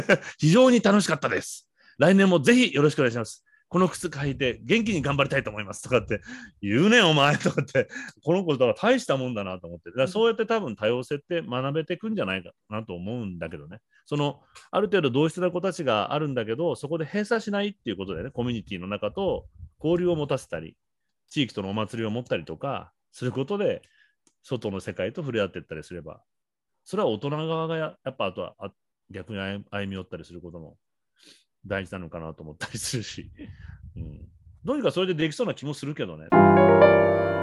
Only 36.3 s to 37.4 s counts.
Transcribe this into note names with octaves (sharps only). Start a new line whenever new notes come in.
G2 E3 G3 F4
C#5
A#4
D5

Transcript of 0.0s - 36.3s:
非常に楽しかったです。来年もぜひよろしくお願いします。この靴履いて元気に頑張りたいと思いますとかって言うねお前とかって、この子だから大したもんだなと思って。だからそうやって多分多様性って学べてくんじゃないかなと思うんだけどね。その、ある程度同質な子たちがあるんだけど、そこで閉鎖しないっていうことでね、コミュニティの中と交流を持たせたり、地域とのお祭りを持ったりとか、することで、外の世界と触れ合っていったりすれば、それは大人側がややっぱあとはあ逆に歩歩み寄ったりすることも大事なのかなと思ったりするし、うん。どうにかそれでできそうな気もするけどね。